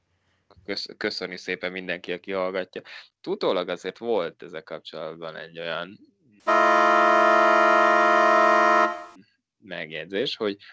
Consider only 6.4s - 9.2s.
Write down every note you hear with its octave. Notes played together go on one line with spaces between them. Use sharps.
A3 E4 F4 D#5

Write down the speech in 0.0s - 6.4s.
Köszöni szépen mindenki, aki hallgatja. Utólag azért volt ezzel kapcsolatban egy olyan